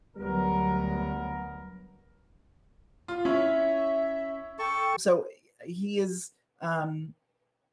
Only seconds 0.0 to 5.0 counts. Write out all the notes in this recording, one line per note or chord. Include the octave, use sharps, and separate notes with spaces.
D2 F#3 G3 B3 A#4
F4
C#4 E4 C#5 E5
A4 G5 A5 C#6